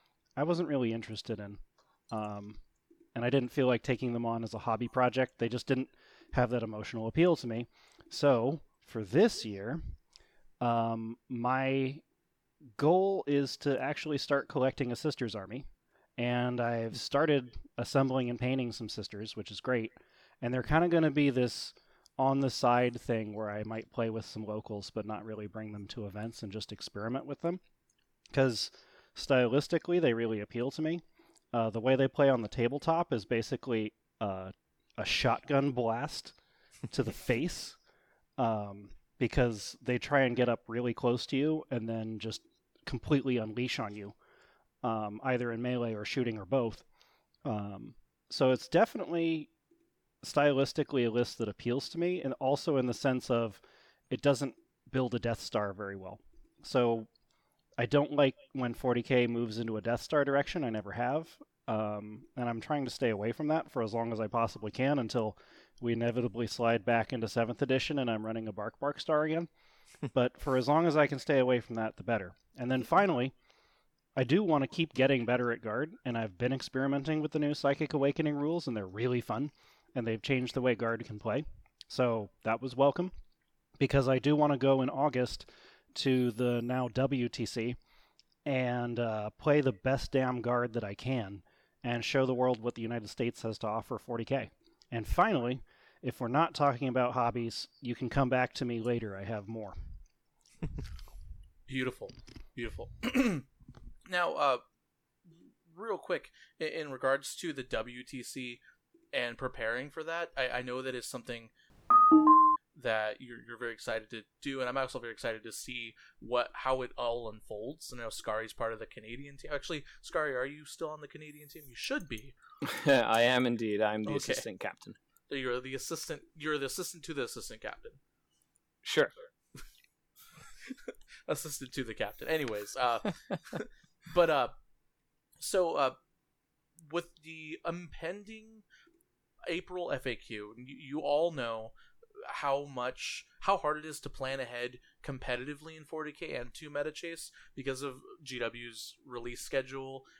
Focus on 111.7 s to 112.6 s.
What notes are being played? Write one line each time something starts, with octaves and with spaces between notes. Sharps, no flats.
D#6
D#4
C6